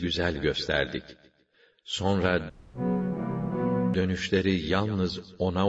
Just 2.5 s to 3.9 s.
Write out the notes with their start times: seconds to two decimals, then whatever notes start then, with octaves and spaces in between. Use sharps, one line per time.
2.75 C#3 F#3 B3
3.11 C3 E3 G3 A#3
3.48 A#2 F#3 B3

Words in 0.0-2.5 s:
güzel gösterdik. Sonra